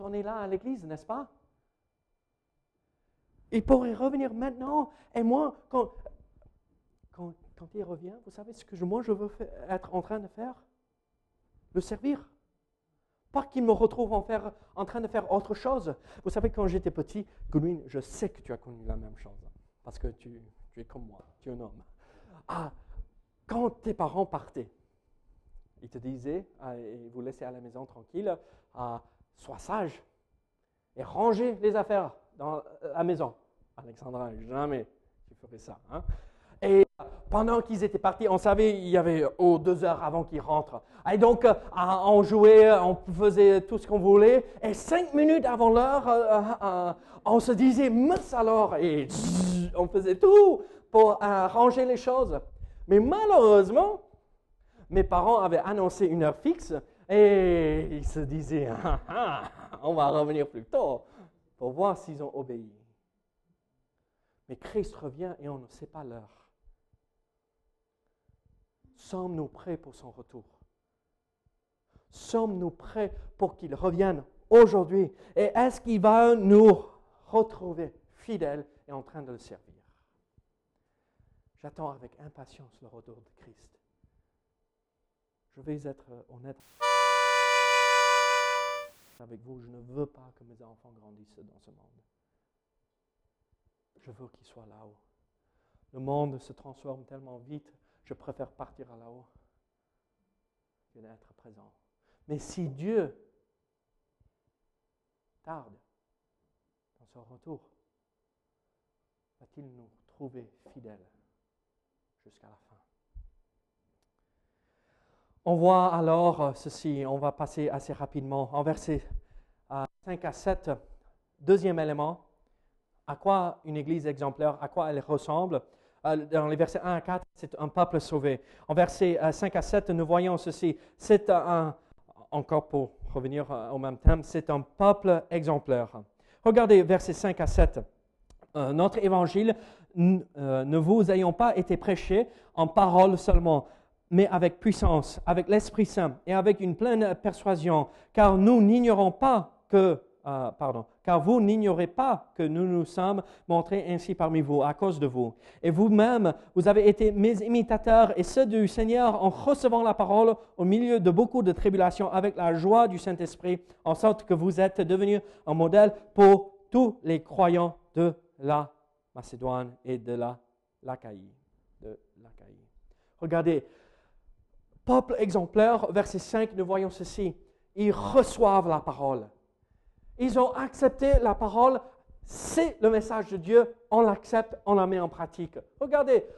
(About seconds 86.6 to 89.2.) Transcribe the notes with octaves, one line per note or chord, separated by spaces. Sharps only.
B4 D5